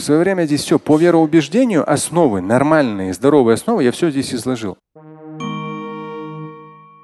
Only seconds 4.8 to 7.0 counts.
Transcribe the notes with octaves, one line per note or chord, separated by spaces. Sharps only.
D#3
G#3 B3 A#4 C#6 D7 G7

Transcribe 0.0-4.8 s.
В свое время здесь все по вероубеждению, основы, нормальные, здоровые основы, я все здесь изложил.